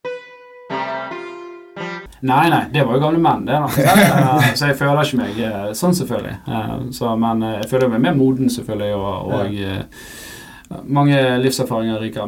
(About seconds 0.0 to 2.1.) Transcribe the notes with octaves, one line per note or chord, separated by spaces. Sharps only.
B4
C3 G3 A3
F4
F3 G3